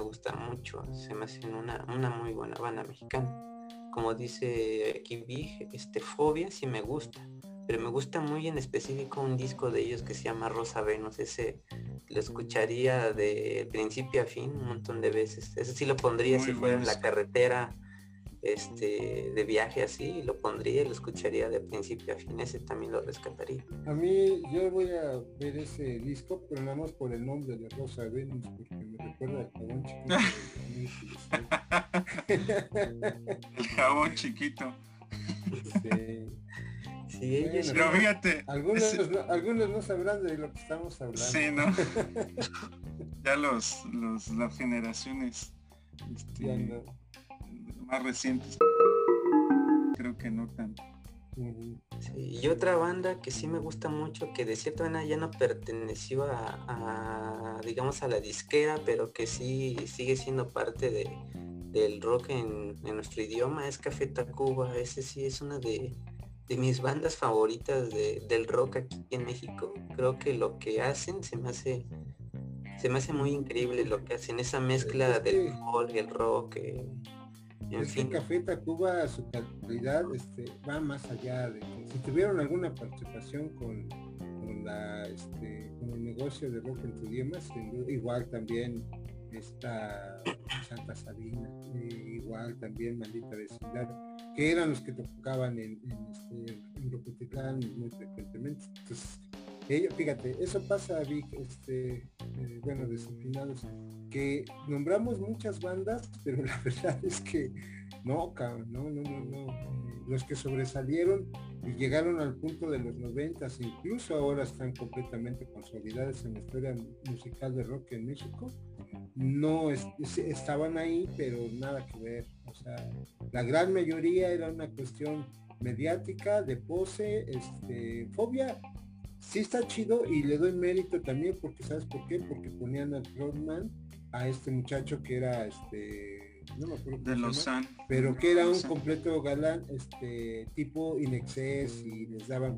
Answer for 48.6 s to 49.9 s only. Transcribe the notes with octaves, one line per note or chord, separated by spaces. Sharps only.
A#4
A#4
G#4
F4
F4
D#4
C#4
D#4